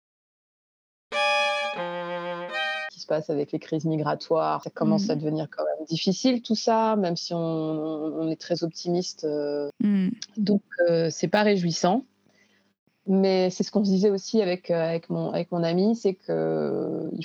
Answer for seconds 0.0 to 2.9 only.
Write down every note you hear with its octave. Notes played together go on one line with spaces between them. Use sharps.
D5 G#5
F3
D#5 G5